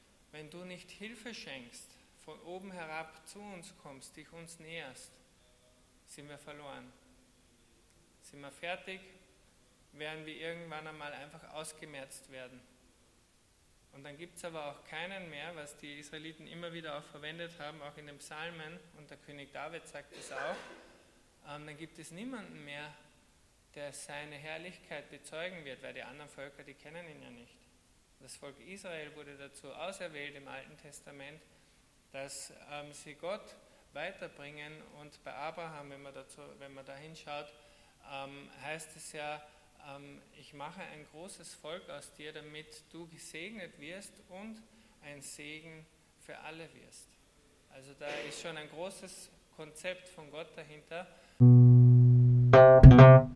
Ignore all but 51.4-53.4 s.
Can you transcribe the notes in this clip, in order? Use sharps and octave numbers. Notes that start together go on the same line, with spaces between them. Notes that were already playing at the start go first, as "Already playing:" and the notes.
Already playing: B2
C3
C3
B2
C3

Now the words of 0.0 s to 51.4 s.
wenn du nicht Hilfe schenkst, von oben herab zu uns kommst, dich uns näherst, sind wir verloren. Sind wir fertig, werden wir irgendwann einmal einfach ausgemerzt werden. Und dann gibt es aber auch keinen mehr, was die Israeliten immer wieder auch verwendet haben, auch in den Psalmen, und der König David sagt das auch, ähm, dann gibt es niemanden mehr, der seine Herrlichkeit bezeugen wird, weil die anderen Völker, die kennen ihn ja nicht. Das Volk Israel wurde dazu auserwählt im Alten Testament, dass ähm, sie Gott weiterbringen. Und bei Abraham, wenn man, dazu, wenn man da hinschaut, ähm, heißt es ja, ähm, ich mache ein großes Volk aus dir, damit du gesegnet wirst und ein Segen für alle wirst. Also da ist schon ein großes Konzept von Gott dahinter.